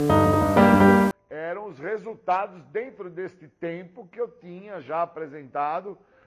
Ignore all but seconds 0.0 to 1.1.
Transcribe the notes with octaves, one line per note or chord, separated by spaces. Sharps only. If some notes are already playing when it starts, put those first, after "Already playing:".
Already playing: D3
G2 D#4
G2
D#4
G2
G3 A#3 G4
G2
G3 G4
A#3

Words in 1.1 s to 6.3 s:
eram os resultados dentro deste tempo que eu tinha já apresentado